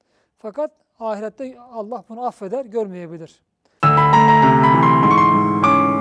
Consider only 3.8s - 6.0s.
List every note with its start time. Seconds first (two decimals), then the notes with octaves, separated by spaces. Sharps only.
3.83 D2 E6
3.97 B5
4.13 A3 A#5
4.28 A#5
4.42 C3 A#5
4.63 B5
4.73 E3
4.83 C6
5.03 G#2 C6
5.10 C#6
5.18 C6
5.33 G#2
5.62 C#4 D6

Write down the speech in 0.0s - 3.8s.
Fakat ahirette Allah bunu affeder, görmeyebilir.